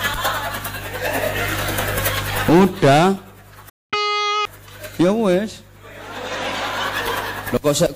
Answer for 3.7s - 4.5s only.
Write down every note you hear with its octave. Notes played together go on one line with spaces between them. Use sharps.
G#4